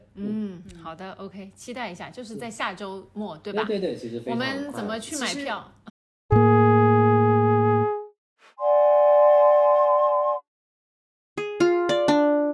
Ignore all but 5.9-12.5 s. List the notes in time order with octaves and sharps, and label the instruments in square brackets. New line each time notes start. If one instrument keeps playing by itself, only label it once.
[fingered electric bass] A2 A#3 [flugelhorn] G#4
[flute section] D5 F#5 G#5 C6
[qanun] G#4
F4
D5
D4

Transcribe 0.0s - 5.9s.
嗯，好的，OK，期待一下，就是在下周末，对吧？对对，其实我们怎么去买票？